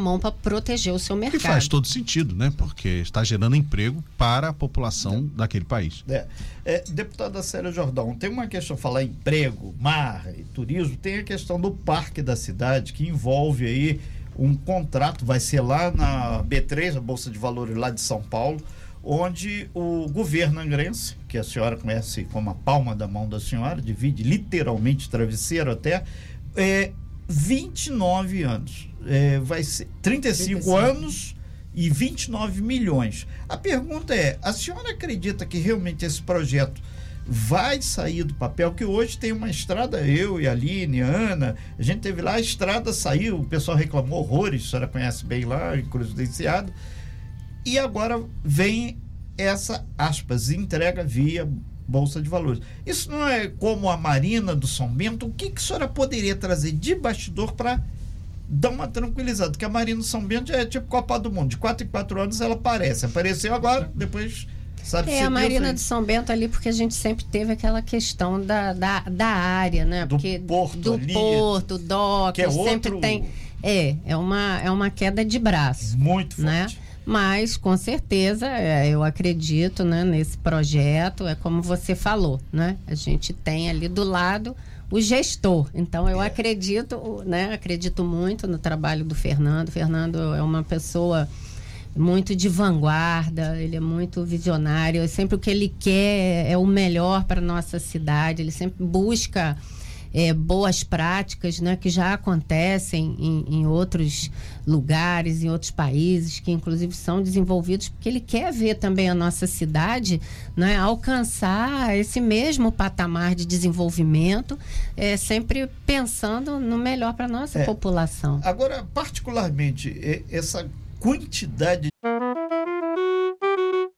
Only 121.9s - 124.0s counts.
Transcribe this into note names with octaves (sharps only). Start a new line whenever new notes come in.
A#3
B3
E4
E4
F4
E4
F#4
G4
F#4
F#4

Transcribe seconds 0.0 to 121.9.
mão para proteger o seu mercado. E faz todo sentido, né? Porque está gerando emprego para a população é. daquele país. É. é. deputada Célia Jordão, tem uma questão, falar emprego, mar e turismo, tem a questão do parque da cidade que envolve aí um contrato, vai ser lá na B3, a Bolsa de Valores lá de São Paulo, onde o governo angrense, que a senhora conhece como a palma da mão da senhora, divide literalmente travesseiro até, é 29 anos. É, vai ser 35, 35 anos e 29 milhões. A pergunta é: a senhora acredita que realmente esse projeto vai sair do papel, que hoje tem uma estrada, eu e a Aline, a Ana, a gente teve lá, a estrada saiu, o pessoal reclamou horrores, a senhora conhece bem lá, em Cruz do Enseado, e agora vem essa, aspas, entrega via Bolsa de Valores. Isso não é como a Marina do São Bento, o que, que a senhora poderia trazer de bastidor para dar uma tranquilizada? Porque a Marina do São Bento é tipo Copa do Mundo, de 4 em 4 anos ela aparece, apareceu agora, depois Sabe é, a Marina de São Bento ali, porque a gente sempre teve aquela questão da, da, da área, né? Do porque porto Do ali, porto, dock, que é sempre outro... tem... É, é uma, é uma queda de braço. Muito né? forte. Mas, com certeza, é, eu acredito né, nesse projeto, é como você falou, né? A gente tem ali do lado o gestor. Então, eu é. acredito, né? Acredito muito no trabalho do Fernando. O Fernando é uma pessoa muito de vanguarda, ele é muito visionário. Sempre o que ele quer é o melhor para nossa cidade. Ele sempre busca é, boas práticas né, que já acontecem em, em, outros lugares, em outros países, que inclusive são desenvolvidos, porque ele quer ver também a nossa cidade né, alcançar esse mesmo patamar de desenvolvimento, é, sempre pensando no melhor para a nossa é, população. Agora, particularmente, essa quantidade